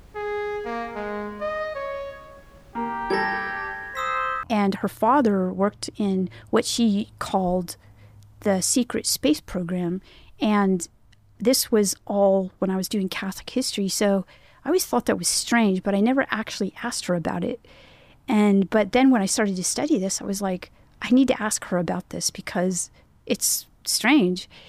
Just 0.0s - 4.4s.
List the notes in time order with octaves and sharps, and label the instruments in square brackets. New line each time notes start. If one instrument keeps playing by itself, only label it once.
[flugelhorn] G#4
A#3
G#3
D#5
C#5
[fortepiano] A#3 [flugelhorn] G4
[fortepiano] G3 A4 [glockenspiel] G#6 A#6
[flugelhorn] C5 [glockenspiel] D#6 E6 B6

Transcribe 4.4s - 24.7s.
And her father worked in what she called the secret space program. And this was all when I was doing Catholic history. So I always thought that was strange, but I never actually asked her about it. And but then when I started to study this, I was like, I need to ask her about this because it's strange.